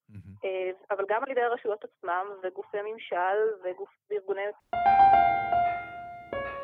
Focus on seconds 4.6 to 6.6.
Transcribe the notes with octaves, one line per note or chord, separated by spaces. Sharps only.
F5
G5
G5
F5
F5
C#5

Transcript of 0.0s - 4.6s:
אה, אבל גם על ידי הרשויות עצמם וגופי ממשל וארגוני